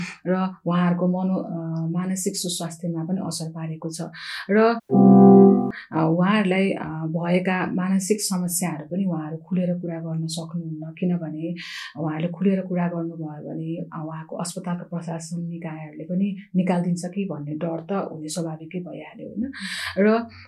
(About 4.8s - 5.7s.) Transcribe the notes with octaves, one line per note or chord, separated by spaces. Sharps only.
C3 G3 B3 F4 G4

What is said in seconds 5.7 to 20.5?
उहाँहरूलाई भएका मानसिक समस्याहरू पनि उहाँहरू खुलेर कुरा कुरा गर्न सक्नुहुन्न। किनभने उहाँहरूले खुलेर कुरा गर्नुभयो भने उहाँको अस्पतालको प्रशासन निकायहरूले पनि निकालिदिन्छ कि भन्ने डर त हुने स्वाभाविकै भइहाल्यो होइन। र